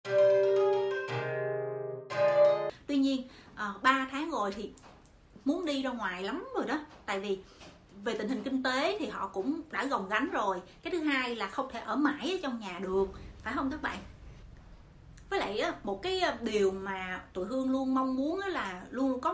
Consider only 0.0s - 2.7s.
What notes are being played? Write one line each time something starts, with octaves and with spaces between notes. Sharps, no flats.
C3 G3 C5
C5
C5
A#4
G#4
A#4
C5
C3 D#3 G#3
D3 F3 G#3 C5
D5
D#5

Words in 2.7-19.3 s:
Tuy nhiên ờ, uh, 3 tháng rồi thì muốn đi ra ngoài lắm rồi đó. Tại vì về tình hình kinh tế thì họ cũng đã gồng gánh rồi. Cái thứ hai là không thể ở mãi ở trong nhà được phải không các bạn? Với lại một cái ờ, điều mà tụi hương luôn mong muốn là luôn có